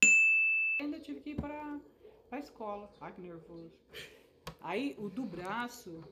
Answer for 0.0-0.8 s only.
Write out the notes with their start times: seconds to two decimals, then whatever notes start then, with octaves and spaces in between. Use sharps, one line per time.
0.03 E7